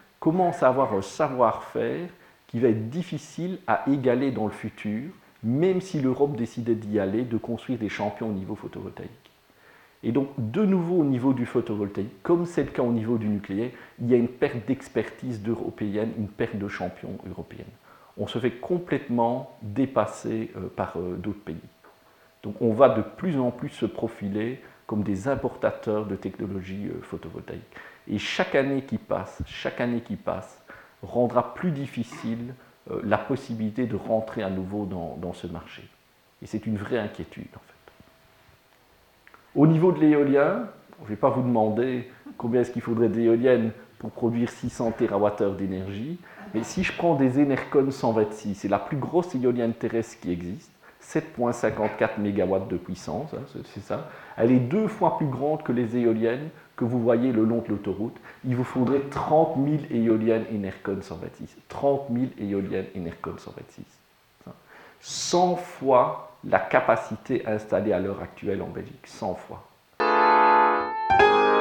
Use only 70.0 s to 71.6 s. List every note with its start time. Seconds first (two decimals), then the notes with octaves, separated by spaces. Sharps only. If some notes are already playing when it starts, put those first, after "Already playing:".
Already playing: A3 D4 F4 G#4 A4 B4 A5
71.10 G5
71.19 G#3 C4 D#4 G4 G#4 A#4 G#5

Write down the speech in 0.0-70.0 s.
commencent à avoir un savoir-faire qui va être difficile à égaler dans le futur, même si l'Europe décidait d'y aller, de construire des champions au niveau photovoltaïque. Et donc, de nouveau au niveau du photovoltaïque, comme c'est le cas au niveau du nucléaire, il y a une perte d'expertise européenne, une perte de champions européennes. On se fait complètement dépasser euh, par euh, d'autres pays. Donc, on va de plus en plus se profiler comme des importateurs de technologies euh, photovoltaïques. Et chaque année qui passe, chaque année qui passe, rendra plus difficile la possibilité de rentrer à nouveau dans, dans ce marché. Et c'est une vraie inquiétude, en fait. Au niveau de l'éolien, je ne vais pas vous demander combien est-ce qu'il faudrait d'éoliennes pour produire 600 TWh d'énergie, mais si je prends des Enercon 126, c'est la plus grosse éolienne terrestre qui existe, 7,54 MW de puissance, hein, c'est ça. Elle est deux fois plus grande que les éoliennes que vous voyez le long de l'autoroute. Il vous faudrait 30 000 éoliennes Enercon 126. 30 000 éoliennes Enercon 126. 100 fois la capacité installée à l'heure actuelle en Belgique, 100 fois.